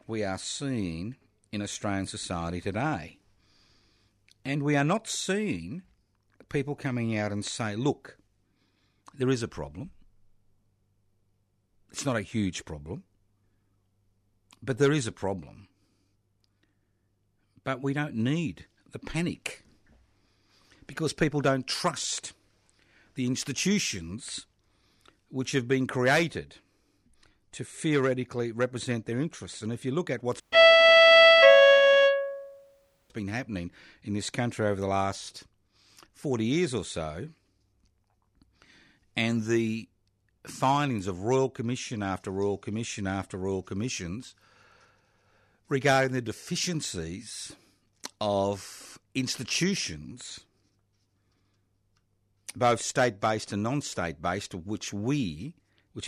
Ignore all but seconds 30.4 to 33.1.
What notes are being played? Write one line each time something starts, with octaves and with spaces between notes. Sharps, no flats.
E5
C#5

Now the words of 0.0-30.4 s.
we are seeing in Australian society today. And we are not seeing people coming out and say, look, there is a problem. It's not a huge problem, but there is a problem. But we don't need the panic because people don't trust the institutions which have been created to theoretically represent their interests. And if you look at what's